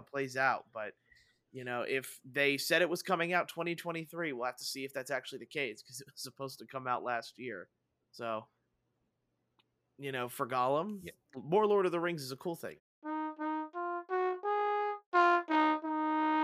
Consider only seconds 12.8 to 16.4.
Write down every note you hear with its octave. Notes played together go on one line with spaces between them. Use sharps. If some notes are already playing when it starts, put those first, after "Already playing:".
D#4
D#4
F4
F#4
G#4
F4
D#4
D#4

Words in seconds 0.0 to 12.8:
it plays out. But you know, if they said it was coming out 2023, we'll have to see if that's actually the case because it was supposed to come out last year. So, you know, for Gollum, Yeah. more Lord of the Rings is a cool thing.